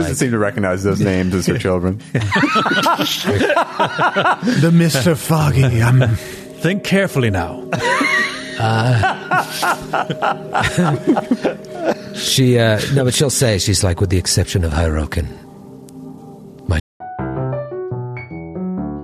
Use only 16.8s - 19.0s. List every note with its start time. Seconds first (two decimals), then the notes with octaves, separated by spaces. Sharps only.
17.00 F#5
17.19 C2
17.36 C3
17.52 D5
17.71 F#4
17.91 B2
18.17 C#7
18.30 E2
18.55 F#3
18.77 D2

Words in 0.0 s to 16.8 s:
doesn't seem to recognize those names as her children. The Mr. Foggy. Um, think carefully now. she, uh, no, but she'll say, she's like, with the exception of Hyrokin, my